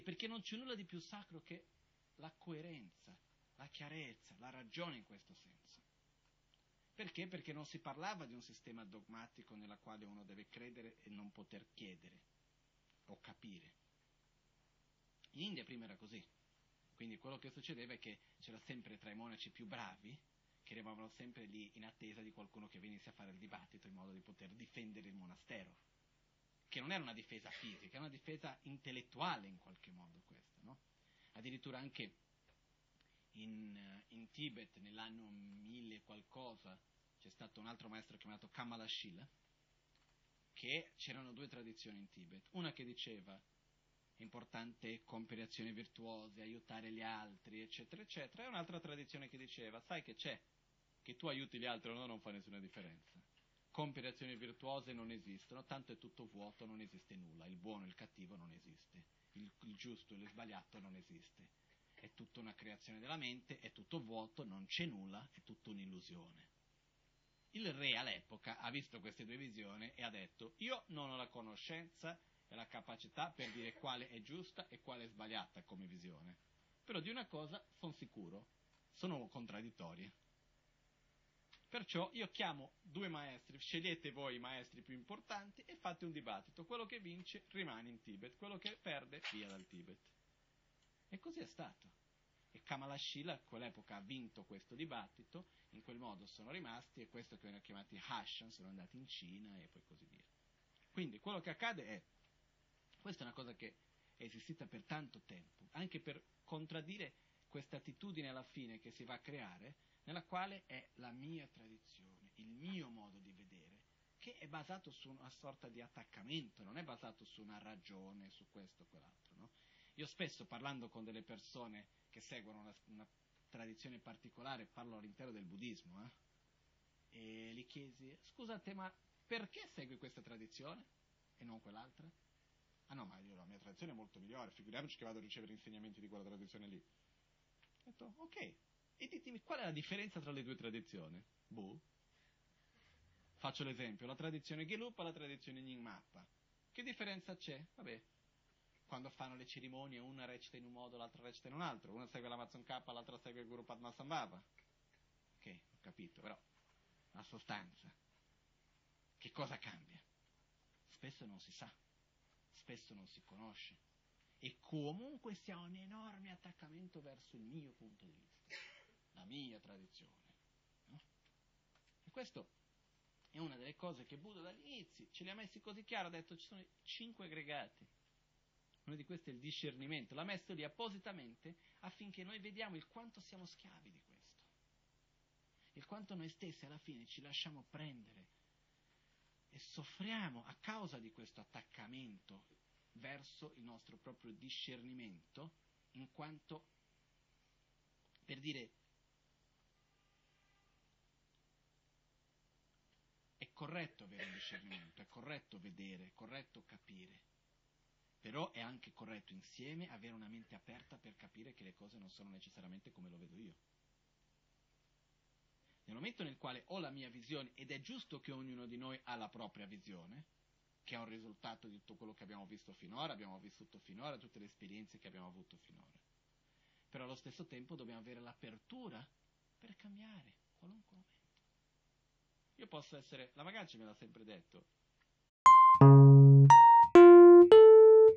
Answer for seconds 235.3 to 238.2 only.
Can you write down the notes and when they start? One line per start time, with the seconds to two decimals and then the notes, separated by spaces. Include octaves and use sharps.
235.46 C6
235.81 C#3
236.50 A#5
236.95 F4
237.52 A4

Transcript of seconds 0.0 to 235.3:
Perché non c'è nulla di più sacro che la coerenza, la chiarezza, la ragione in questo senso. Perché? Perché non si parlava di un sistema dogmatico nella quale uno deve credere e non poter chiedere o capire. In India prima era così. Quindi quello che succedeva è che c'era sempre tra i monaci più bravi che eravamo sempre lì in attesa di qualcuno che venisse a fare il dibattito in modo di poter difendere il monastero che non era una difesa fisica, era una difesa intellettuale in qualche modo questa, no? Addirittura anche in, eh, in, Tibet nell'anno 1000 qualcosa c'è stato un altro maestro chiamato Kamala Shila, che c'erano due tradizioni in Tibet, una che diceva importante compiere azioni virtuose, aiutare gli altri, eccetera, eccetera, e un'altra tradizione che diceva, sai che c'è, che tu aiuti gli altri o no non fa nessuna differenza. Compiere azioni virtuose non esistono, tanto è tutto vuoto, non esiste nulla, il buono e il cattivo non esiste, il, il giusto e il sbagliato non esiste, è tutta una creazione della mente, è tutto vuoto, non c'è nulla, è tutta un'illusione. Il re all'epoca ha visto queste due visioni e ha detto io non ho la conoscenza e la capacità per dire quale è giusta e quale è sbagliata come visione, però di una cosa sono sicuro, sono contraddittorie. Perciò io chiamo due maestri, scegliete voi i maestri più importanti e fate un dibattito. Quello che vince rimane in Tibet, quello che perde via dal Tibet. E così è stato. E Kamalashila a quell'epoca ha vinto questo dibattito, in quel modo sono rimasti e questo che vengono chiamati Hashan sono andati in Cina e poi così via. Quindi quello che accade è, questa è una cosa che è esistita per tanto tempo, anche per contraddire questa attitudine alla fine che si va a creare, nella quale è la mia tradizione, il mio modo di vedere, che è basato su una sorta di attaccamento, non è basato su una ragione, su questo o quell'altro. No? Io spesso parlando con delle persone che seguono una, una tradizione particolare, parlo all'interno del buddismo, eh? e gli chiesi, scusate, ma perché segui questa tradizione e non quell'altra? Ah no, ma io la mia tradizione è molto migliore, figuriamoci che vado a ricevere insegnamenti di quella tradizione lì. Ho detto, ok, e ditemi qual è la differenza tra le due tradizioni? Boh. Faccio l'esempio, la tradizione Gelupa e la tradizione Nyingmappa. Che differenza c'è? Vabbè, quando fanno le cerimonie una recita in un modo, l'altra recita in un altro, una segue l'Amazon K, l'altra segue il Guru Padmasambhava. Ok, ho capito, però la sostanza, che cosa cambia? Spesso non si sa, spesso non si conosce e comunque si ha un enorme attaccamento verso il mio punto di vista la mia tradizione. No? E questo è una delle cose che Buddha dall'inizio ce li ha messi così chiaro, ha detto ci sono cinque aggregati. Uno di questi è il discernimento, l'ha messo lì appositamente affinché noi vediamo il quanto siamo schiavi di questo, il quanto noi stessi alla fine ci lasciamo prendere e soffriamo a causa di questo attaccamento verso il nostro proprio discernimento, in quanto, per dire, corretto avere un discernimento, è corretto vedere, è corretto capire, però è anche corretto insieme avere una mente aperta per capire che le cose non sono necessariamente come lo vedo io. Nel momento nel quale ho la mia visione, ed è giusto che ognuno di noi ha la propria visione, che è un risultato di tutto quello che abbiamo visto finora, abbiamo vissuto finora, tutte le esperienze che abbiamo avuto finora. Però allo stesso tempo dobbiamo avere l'apertura per cambiare qualunque momento. Io posso essere, la Magancia me l'ha sempre detto,